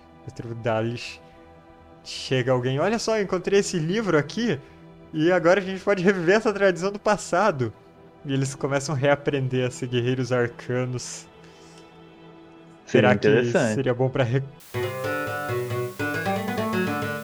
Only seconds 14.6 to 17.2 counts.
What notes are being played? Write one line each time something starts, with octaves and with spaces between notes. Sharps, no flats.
B2
C3
D3
D3
B2
B2
D3
E3
G3
A3
B3
A3
F#3
D3
D3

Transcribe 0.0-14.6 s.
da tribo Dalish, chega alguém, olha só, eu encontrei esse livro aqui e agora a gente pode reviver essa tradição do passado. E eles começam a reaprender a ser guerreiros arcanos. Seria Será que seria bom para re